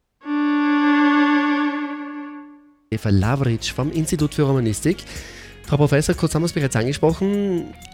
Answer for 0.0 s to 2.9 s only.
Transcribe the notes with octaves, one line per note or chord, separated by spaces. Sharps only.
D4 C#5